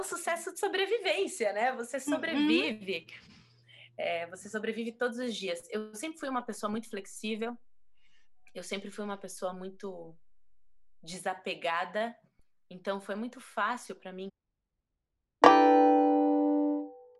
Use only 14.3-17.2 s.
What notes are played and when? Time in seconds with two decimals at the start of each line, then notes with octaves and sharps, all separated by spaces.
15.44 D4 E4 G4 A4 B4 G5 A#5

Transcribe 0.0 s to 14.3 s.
um sucesso de sobrevivência, né? Você uhum. sobrevive. Uhum. É, você sobrevive todos os dias. Eu sempre fui uma pessoa muito flexível. Eu sempre fui uma pessoa muito desapegada. Então foi muito fácil para mim